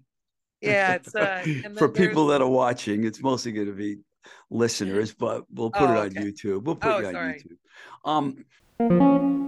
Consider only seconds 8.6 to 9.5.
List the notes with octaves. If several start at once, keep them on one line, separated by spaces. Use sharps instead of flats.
A#3
F3
C#4